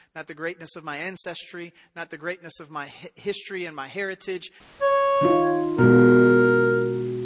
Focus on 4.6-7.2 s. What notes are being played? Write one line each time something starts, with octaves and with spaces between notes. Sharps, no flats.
C#5
D#3 D#4 F4
B2 G#3 A#4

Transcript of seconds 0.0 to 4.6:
not the greatness of my ancestry, not the greatness of my history and my heritage